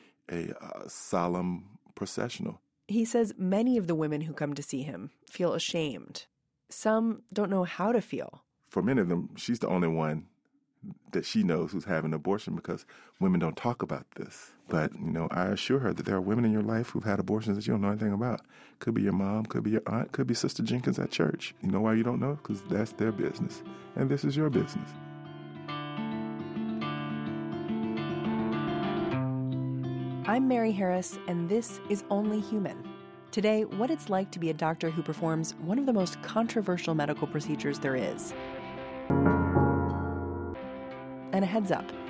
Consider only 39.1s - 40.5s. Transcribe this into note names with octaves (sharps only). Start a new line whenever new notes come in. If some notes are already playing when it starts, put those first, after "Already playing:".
Already playing: F2 C#3 F3 A#3 C#4
F2
C#3 F3 A#3 C#4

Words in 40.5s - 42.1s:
And a heads up,